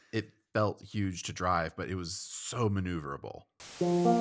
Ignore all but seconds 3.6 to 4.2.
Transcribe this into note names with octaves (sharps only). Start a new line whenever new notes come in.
F3
A#3